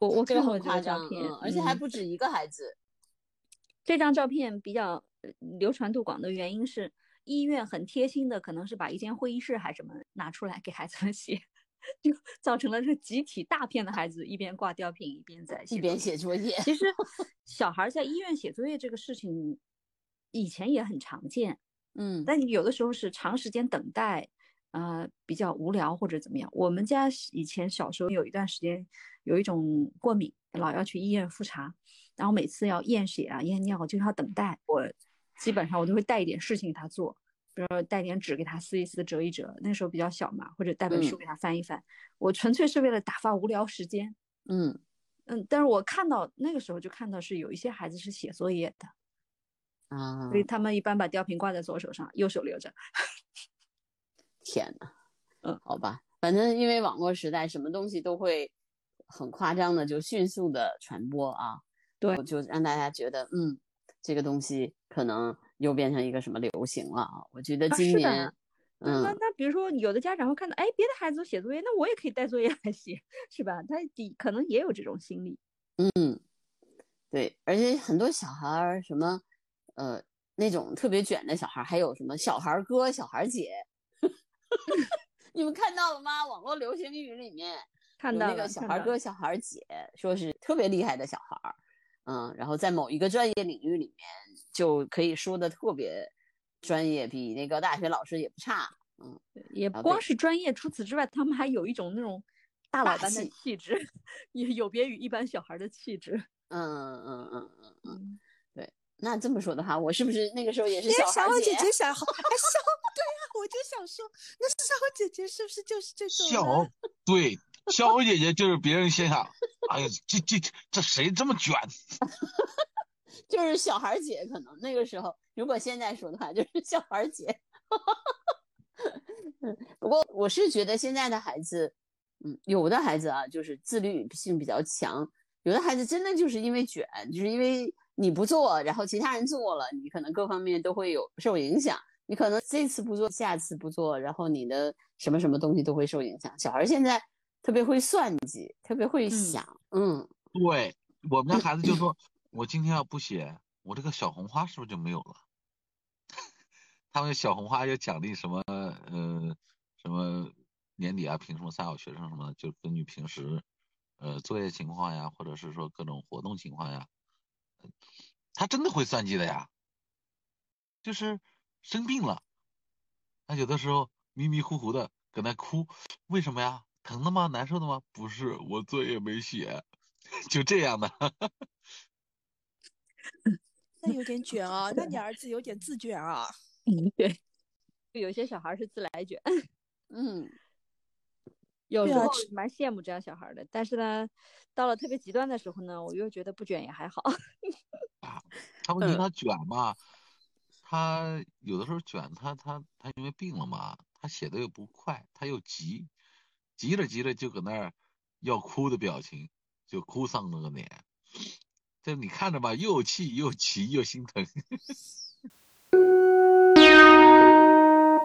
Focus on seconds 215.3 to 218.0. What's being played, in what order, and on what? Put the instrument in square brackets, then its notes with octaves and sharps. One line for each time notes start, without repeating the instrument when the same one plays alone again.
[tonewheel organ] F#4
[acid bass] D#4